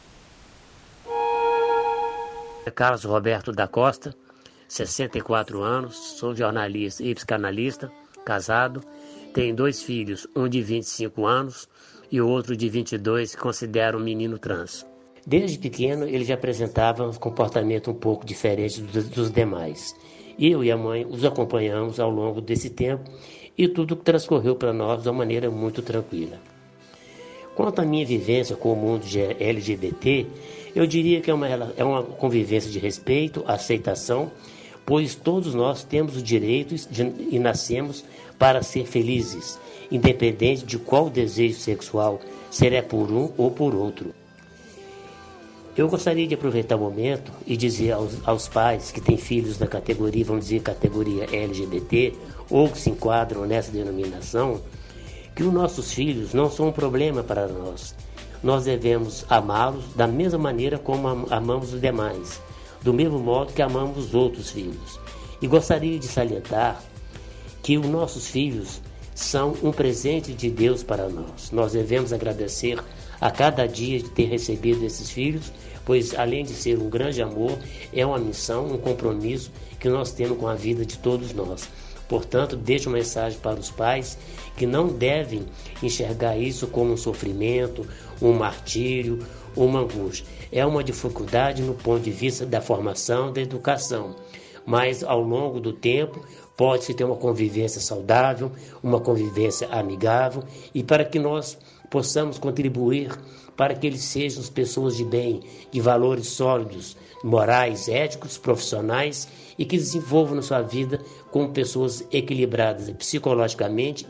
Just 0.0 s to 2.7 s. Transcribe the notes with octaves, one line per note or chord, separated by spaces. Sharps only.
A#4 G#5